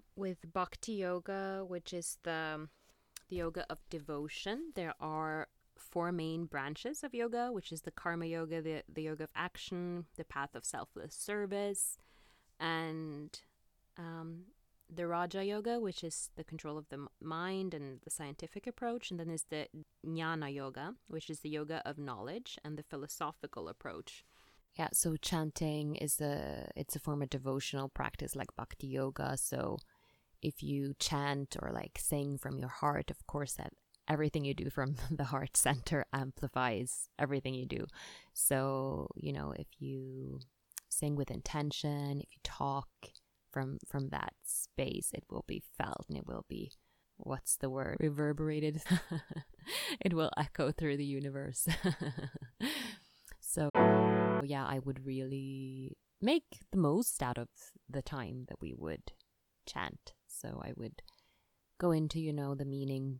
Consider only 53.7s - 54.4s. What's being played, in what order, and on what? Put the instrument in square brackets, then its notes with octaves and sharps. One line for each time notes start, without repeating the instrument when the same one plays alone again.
[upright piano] A2 F#3 A3 B4